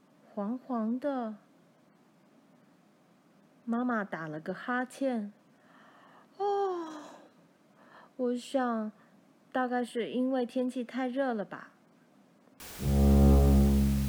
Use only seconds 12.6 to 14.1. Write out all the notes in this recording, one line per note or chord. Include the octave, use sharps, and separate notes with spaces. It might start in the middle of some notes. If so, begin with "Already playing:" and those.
C#2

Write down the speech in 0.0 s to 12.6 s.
黄黄的。妈妈打了个哈欠。哦，我想，大概是因为天气太热了吧。